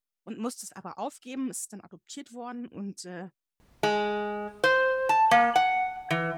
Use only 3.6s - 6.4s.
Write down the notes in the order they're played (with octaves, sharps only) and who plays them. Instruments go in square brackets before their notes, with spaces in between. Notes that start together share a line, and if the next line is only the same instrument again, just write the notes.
[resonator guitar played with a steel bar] G#3
C5
A5
A#3
F#5
E3